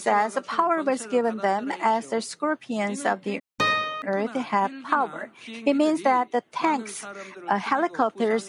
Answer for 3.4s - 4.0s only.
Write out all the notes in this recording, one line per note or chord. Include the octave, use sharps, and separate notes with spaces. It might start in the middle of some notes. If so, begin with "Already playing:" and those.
D#5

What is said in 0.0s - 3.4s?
says, Power was given them as the scorpions of the